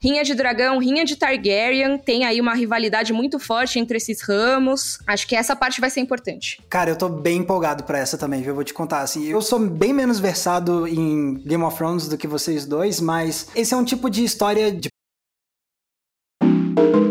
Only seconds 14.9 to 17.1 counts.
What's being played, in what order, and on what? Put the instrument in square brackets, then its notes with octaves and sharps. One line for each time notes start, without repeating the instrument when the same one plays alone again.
[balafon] F3 G#3 B3 C#4 D#4 F#4
D4 D#4 G#4 A#4 E5
G#3 D#4 B4 C6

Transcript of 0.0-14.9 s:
Rinha de dragão, rinha de Targaryen, tem aí uma rivalidade muito forte entre esses ramos. Acho que essa parte vai ser importante. Cara, eu tô bem empolgado pra essa também, viu? Vou te contar, assim, eu sou bem menos versado em Game of Thrones do que vocês dois, mas esse é um tipo de história de